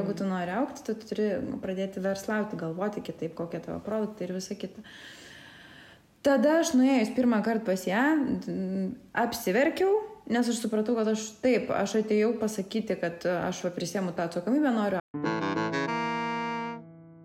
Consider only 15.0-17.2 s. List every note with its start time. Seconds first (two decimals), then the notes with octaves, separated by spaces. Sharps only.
15.14 D3
15.24 A2 E3
15.40 G2
15.56 A2 E3
15.72 C#3
15.88 A#3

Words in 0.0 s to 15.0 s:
jeigu tu nori aukti, tu turi pradėti verslauti, galvoti kitaip, kokie tavo produktai ir visa kita. Tada aš nuėjus pirmą kartą pas ją, apsiverkiau, nes aš supratau, kad aš taip, aš atėjau pasakyti, kad aš prisėmu tą atsakomybę, noriu